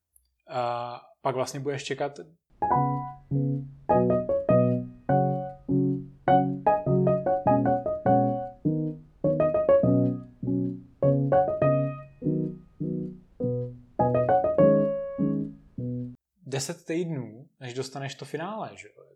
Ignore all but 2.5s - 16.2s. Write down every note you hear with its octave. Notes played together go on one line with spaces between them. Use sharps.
G#5
C#3 B3 F#5 B5
C#3 B3
B2 F#3 B3 D#5 G#5
D#5
C#5
B2 F#3 B3 D#5
C#3 F#3 C#4 C#5 F#5
C#3 F#3 C#4
C#3 F#3 C#4 C#5 F#5
D#5 G#5
C#3 F#3 C#4 D#5
D#5
C#5 F#5
B2 G#3 C#4 D#5 G#5
C#5 F#5
D#5
B2 G#3 C#4 C#5 F#5
D#3 B3
D#3 B3 C#5
D#5
D#5
C#5
B2 F#3 C#4 D#5
B2 F#3 C#4
C#3 B3 C#5
C#5 F#5
D#5
C#3 B3 D#5
D#3 F#3 B3
D#3 F#3 B3
B2 B3
B2 B3 D#5 G#5
D#5
C#5 F#5
D#5
D#3 G#3 C#4 C#5
D#3 G#3 C#4
B2 B3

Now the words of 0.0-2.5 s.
a pak vlastně budeš čekat